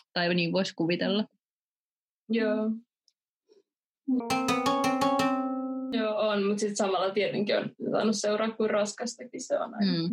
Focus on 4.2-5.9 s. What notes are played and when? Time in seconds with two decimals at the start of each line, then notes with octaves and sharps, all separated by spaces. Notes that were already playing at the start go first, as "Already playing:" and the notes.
Already playing: A#3
4.30 C4
4.48 B3
4.66 C#4
4.84 C4
5.01 C#4
5.19 C4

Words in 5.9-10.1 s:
Joo, on, mutta sitten samalla tietenkin on saanut seuraa kuin raskastakin se on aina mm.